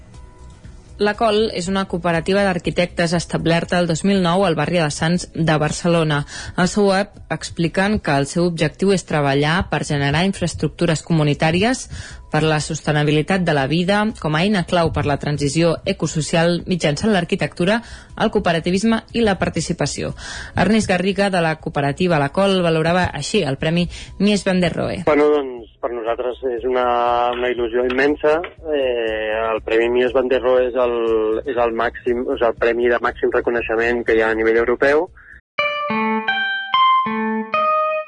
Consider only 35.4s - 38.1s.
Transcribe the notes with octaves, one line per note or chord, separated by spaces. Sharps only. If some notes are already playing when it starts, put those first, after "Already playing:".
D5
A3
G5
C6
A3
D#5